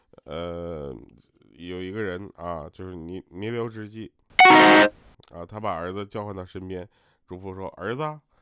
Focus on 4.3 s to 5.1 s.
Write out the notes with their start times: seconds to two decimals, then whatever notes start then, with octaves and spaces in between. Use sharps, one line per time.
4.40 F#5
4.45 F#4
4.50 D#4
4.55 D#5
4.60 C5